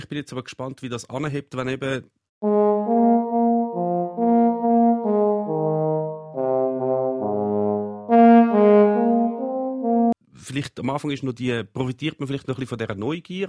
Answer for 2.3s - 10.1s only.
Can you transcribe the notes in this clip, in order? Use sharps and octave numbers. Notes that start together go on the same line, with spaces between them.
G#3
A#3
A#3
F3
A#3
A#3
G#3
D#3
C3
C3
G#2
A#3
G#3
A#3
C4
A#3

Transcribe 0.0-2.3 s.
Ich bin jetzt aber gespannt, wie das anhebt, wenn eben